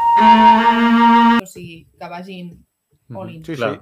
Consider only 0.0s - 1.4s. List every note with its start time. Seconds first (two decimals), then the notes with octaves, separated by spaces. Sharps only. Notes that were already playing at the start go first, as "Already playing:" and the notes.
Already playing: A#5
0.17 A3
0.58 A#3
0.98 A#5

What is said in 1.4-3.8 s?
O sigui, que vagin all in. Sí, Clar.